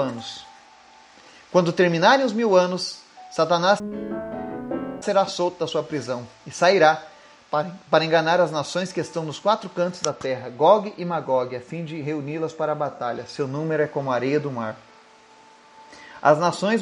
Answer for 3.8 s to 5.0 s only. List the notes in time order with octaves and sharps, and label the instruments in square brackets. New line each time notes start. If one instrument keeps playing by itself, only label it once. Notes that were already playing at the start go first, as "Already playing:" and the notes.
Already playing: [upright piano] G#3
[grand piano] E3 A3 C#4
[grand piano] E2 [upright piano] A3
[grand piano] B2 G#3 B3 D#4
[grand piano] C#3 [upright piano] B3
[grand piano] F#3 A3 D4 [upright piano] C4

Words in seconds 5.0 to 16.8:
será solto da sua prisão e sairá para, para enganar as nações que estão nos quatro cantos da terra, Gog e Magog, a fim de reuni-las para a batalha. Seu número é como a areia do mar. As nações